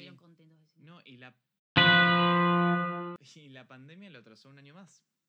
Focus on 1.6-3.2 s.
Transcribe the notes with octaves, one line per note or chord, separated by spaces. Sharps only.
F3 B4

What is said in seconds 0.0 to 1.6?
salieron contentos de. No, y la,